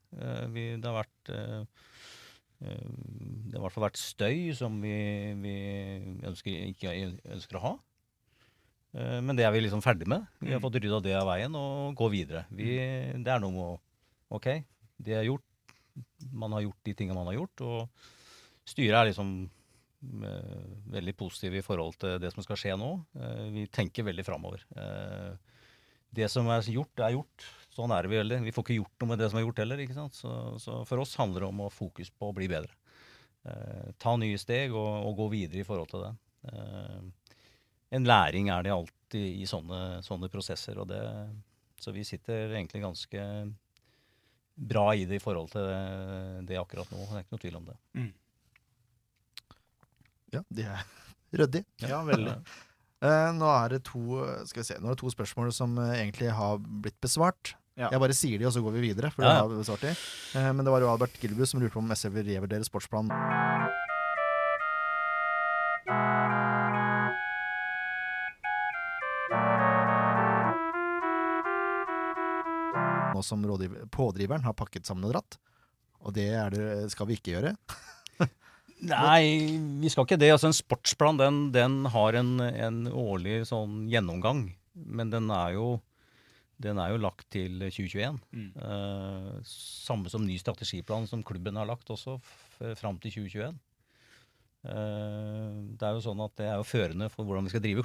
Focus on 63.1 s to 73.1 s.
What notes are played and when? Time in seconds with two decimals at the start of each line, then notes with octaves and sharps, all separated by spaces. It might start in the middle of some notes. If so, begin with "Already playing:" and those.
Already playing: C3 E3 A3
63.30 F#5 G#5
63.59 F5 G5
63.88 D#5 F5
64.16 D5 E5
64.59 D#5 F5
65.87 B2 G#3 E5 F#5
66.30 F5 G5
66.74 F#5 G#5
68.44 F#5 G#5
68.72 F5 G5
69.01 C5 D5
69.30 A#2 F#3 A3 D5 E5
69.58 C#5 D#5
69.87 C#5 D#5
70.15 G4 A4
70.44 E4
70.73 F4
71.01 E4 F#4
71.44 F4 G4
71.86 E4 F#4
72.15 E4 F#4
72.45 E4
72.73 C3 E3 G3 F4